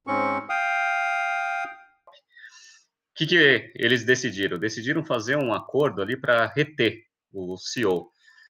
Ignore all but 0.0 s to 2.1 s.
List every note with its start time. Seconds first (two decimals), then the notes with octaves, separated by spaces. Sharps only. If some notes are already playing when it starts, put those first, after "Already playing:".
0.07 G#2 C4 C#4 C#6
0.49 F5 G5 D#6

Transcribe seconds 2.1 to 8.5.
O que, que eles decidiram? Decidiram fazer um acordo ali para reter o CEO.